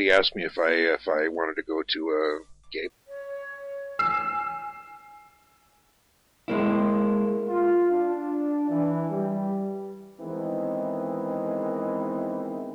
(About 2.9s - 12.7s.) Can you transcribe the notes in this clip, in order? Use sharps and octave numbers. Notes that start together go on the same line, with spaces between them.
C#5
G#5 E6 C7
G#3 A#3 E4
F4
D4
E3
G3
D#3 E3 G#3 B3 C4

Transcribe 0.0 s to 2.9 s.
he asked me if I if I wanted to go to a gay